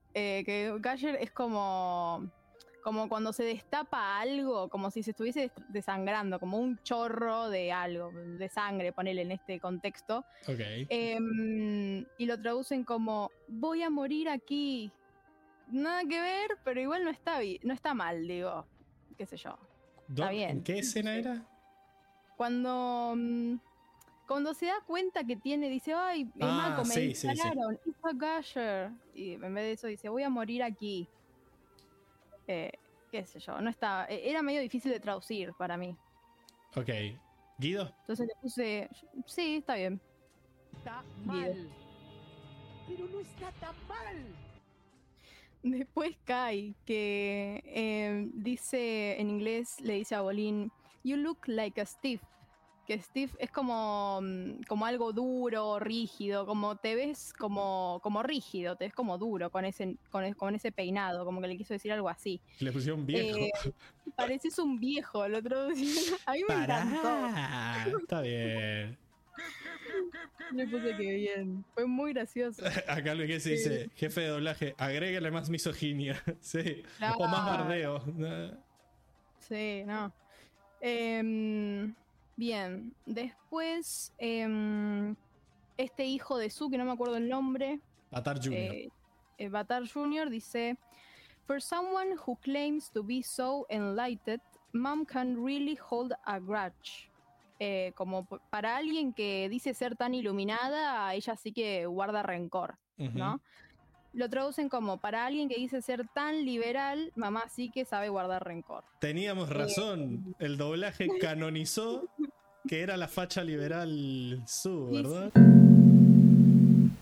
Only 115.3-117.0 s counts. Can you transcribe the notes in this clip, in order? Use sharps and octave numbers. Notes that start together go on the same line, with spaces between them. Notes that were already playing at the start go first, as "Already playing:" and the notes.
C#3 F#3 A3 A#3